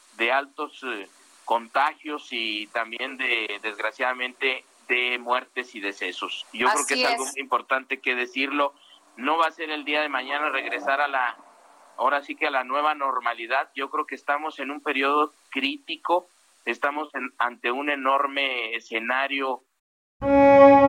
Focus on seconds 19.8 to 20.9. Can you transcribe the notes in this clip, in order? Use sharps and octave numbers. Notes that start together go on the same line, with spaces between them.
C#4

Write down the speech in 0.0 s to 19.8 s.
de altos eh, contagios y también de desgraciadamente de muertes y decesos. Yo creo que es, algo muy importante que decirlo. No va a ser el día de mañana regresar a la, ahora sí que a la nueva normalidad. Yo creo que estamos en un periodo crítico, estamos ante un enorme escenario